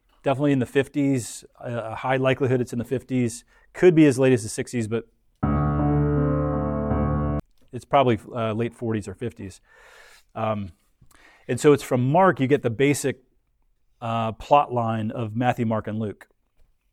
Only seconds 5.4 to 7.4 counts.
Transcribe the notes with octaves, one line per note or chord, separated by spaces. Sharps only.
D2
D3
C4
A3
D2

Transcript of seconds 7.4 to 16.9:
it's probably uh, late 40s or 50s. Um, and so it's from Mark you get the basic uh, plot line of Matthew, Mark, and Luke.